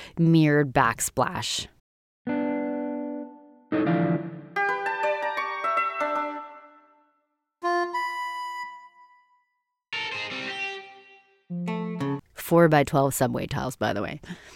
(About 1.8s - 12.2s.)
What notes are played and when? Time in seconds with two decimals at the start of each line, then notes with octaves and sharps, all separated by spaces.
2.27 B3 D4
3.72 D#4 E4 A4 C#5 D#5
3.85 D3 E3 F3 E4 D5 F5
4.56 G4
4.69 B4
4.86 A5
5.03 D5
5.22 A#5
5.37 C#6
5.64 E5
5.77 E5
6.00 D4
6.15 D4
7.63 F4
7.94 B5
9.93 A4 A#4
10.12 G#4 C5
10.31 G3 C4
10.48 G4
11.50 F3
11.68 A3
12.00 C#3 A5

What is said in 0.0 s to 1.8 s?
mirrored backsplash.